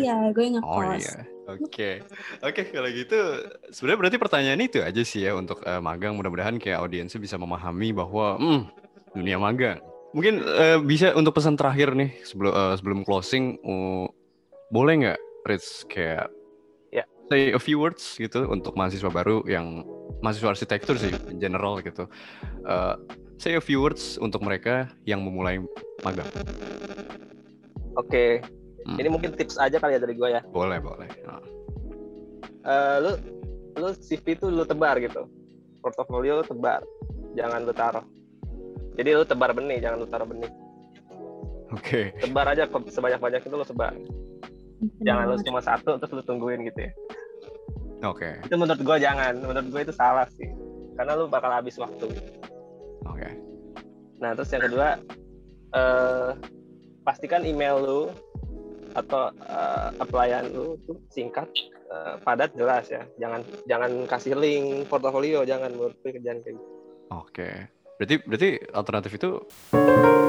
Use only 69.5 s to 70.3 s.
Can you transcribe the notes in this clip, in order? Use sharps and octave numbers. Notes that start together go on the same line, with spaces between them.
D3 C#5
C5
D3
A#4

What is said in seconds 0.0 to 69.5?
Iya, gue ngekos. Oh iya. Oke. Oke, kalau gitu sebenarnya berarti pertanyaan itu aja sih ya untuk eh, magang. Mudah-mudahan kayak audiensnya bisa memahami bahwa hmm, dunia magang. Mungkin eh, bisa untuk pesan terakhir nih sebelum eh, sebelum closing uh, boleh nggak Rich kayak Ya. say a few words gitu untuk mahasiswa baru yang mahasiswa arsitektur sih in general gitu. Eh, say a few words untuk mereka yang memulai magang. Oke, Hmm. ini mungkin tips aja kali ya dari gue ya. Boleh, boleh. Nah, Eh, lu lu CV itu lu tebar gitu. Portofolio lu tebar. Jangan lu taruh. Jadi lu tebar benih, jangan lu taruh benih. Oke. Tebar aja sebanyak-banyak itu lu sebar. Jangan lu cuma satu terus lu tungguin gitu ya. Oke. Itu menurut gue jangan. Menurut gue itu salah sih. Karena lu bakal habis waktu. Oke. Nah, terus yang kedua, eh, pastikan email lu atau eh, applyan lu tuh singkat, eh, padat, jelas ya. Jangan jangan kasih link portofolio, jangan menurut jangan kayak gitu. Oke. Berarti berarti alternatif itu